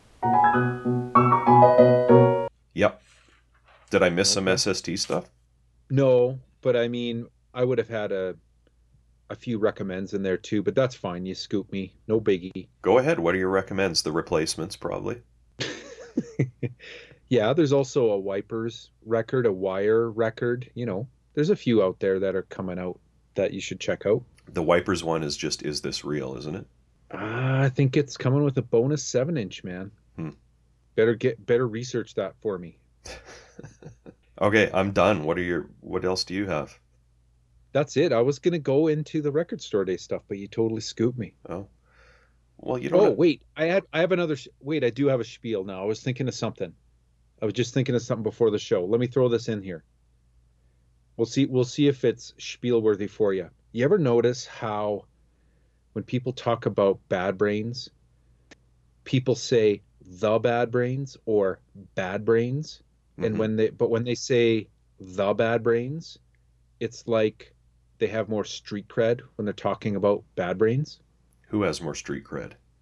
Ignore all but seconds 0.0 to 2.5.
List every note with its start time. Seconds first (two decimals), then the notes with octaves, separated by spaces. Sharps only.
0.23 A#2 F#5 A#5
0.33 G#5 B5
0.44 E6 G#6
0.53 B2 D#6 F#6
0.85 B2
1.15 B2 C#6 E6
1.31 A#5 C#6
1.47 B2 G#5 B5
1.62 B4 D#5
1.78 B2 B4 D#5
2.08 B2 A#4 C#5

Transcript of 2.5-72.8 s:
Yep. Did I miss okay. some SST stuff? No, but I mean, I would have had a a few recommends in there too, but that's fine. You scoop me, no biggie. Go ahead. What are your recommends? The replacements, probably. yeah, there's also a Wipers record, a Wire record. You know, there's a few out there that are coming out that you should check out. The Wipers one is just "Is This Real?" Isn't it? Uh, I think it's coming with a bonus seven inch, man. Hmm. Better get better research that for me. Okay, I'm done. What are your what else do you have? That's it. I was gonna go into the record store day stuff, but you totally scooped me. Oh. Well, you don't. Oh have... wait, I had I have another. Wait, I do have a spiel now. I was thinking of something. I was just thinking of something before the show. Let me throw this in here. We'll see. We'll see if it's spiel worthy for you. You ever notice how, when people talk about bad brains, people say the bad brains or bad brains? and mm-hmm. when they but when they say the bad brains it's like they have more street cred when they're talking about Bad Brains. Who has more street cred?